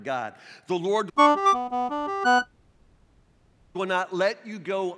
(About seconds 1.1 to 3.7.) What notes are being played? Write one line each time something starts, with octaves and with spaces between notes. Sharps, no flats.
D4 C#6
G4
D6
B3
B3
D4
G4
B3 F#6